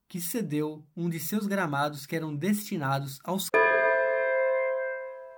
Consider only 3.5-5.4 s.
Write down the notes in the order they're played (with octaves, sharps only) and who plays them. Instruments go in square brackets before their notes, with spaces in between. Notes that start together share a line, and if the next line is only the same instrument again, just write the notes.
[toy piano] A4 [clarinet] C5 [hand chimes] E5 G#6 [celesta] B5 A6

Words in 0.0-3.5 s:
que cedeu um de seus gramados que eram destinados aos